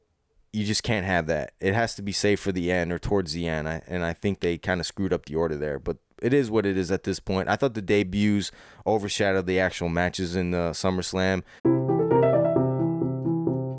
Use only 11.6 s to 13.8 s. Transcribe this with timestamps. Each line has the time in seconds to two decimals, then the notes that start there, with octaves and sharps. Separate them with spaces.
11.65 C3 E4
11.88 E3 G4
11.99 A4
12.11 C3 A#4
12.22 E5
12.33 E3 D5
12.45 E5
12.56 C3
12.79 E3
13.01 C3
13.25 E3
13.47 C3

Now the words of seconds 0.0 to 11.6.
you just can't have that. It has to be safe for the end or towards the end. I, and I think they kind of screwed up the order there. But it is what it is at this point. I thought the debuts overshadowed the actual matches in the SummerSlam.